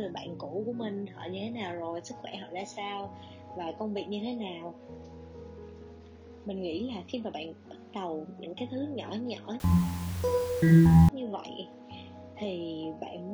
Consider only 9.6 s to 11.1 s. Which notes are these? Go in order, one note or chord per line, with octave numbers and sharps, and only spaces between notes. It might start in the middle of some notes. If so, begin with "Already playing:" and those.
F2
B4
E3
E2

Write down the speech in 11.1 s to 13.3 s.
như vậy, thì bạn